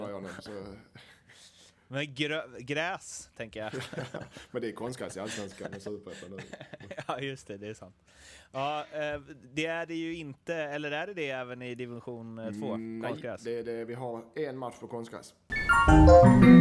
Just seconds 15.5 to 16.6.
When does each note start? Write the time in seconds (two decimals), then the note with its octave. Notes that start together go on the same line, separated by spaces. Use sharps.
15.52 A6 C#7
15.69 A#5 C#6 F6
15.87 G#1 D#2 D#4 G5 A5 F6
16.07 C5 F5
16.23 B2 G3 A#5
16.42 F3 B3 D6 A#6 C7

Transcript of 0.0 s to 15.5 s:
undrar jag nu, så, Men grö- gräs, tänker jag. Men det är konstgräs i Allsvenskan och Superettan nu. ja, just det, det är sant. Ja, eh, det är det ju inte, eller är det det även i division 2? Mm, Nej, konstgräs? det är det, vi har en match på konstgräs.